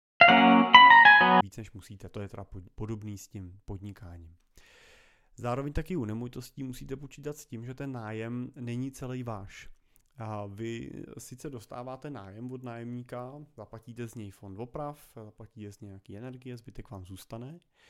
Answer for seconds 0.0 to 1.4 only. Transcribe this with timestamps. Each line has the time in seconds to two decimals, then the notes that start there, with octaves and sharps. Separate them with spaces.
0.21 F5
0.28 F#3 A#3 C#4 F#5
0.75 B5
0.90 A#5
1.05 G#5
1.21 F#3 B3